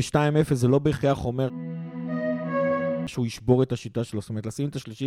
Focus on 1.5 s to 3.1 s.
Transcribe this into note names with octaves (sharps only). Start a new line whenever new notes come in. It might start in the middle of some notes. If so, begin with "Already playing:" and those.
Already playing: E3 B3
D#5
C#5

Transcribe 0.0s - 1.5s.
ב-2-0, זה לא בהכרח אומר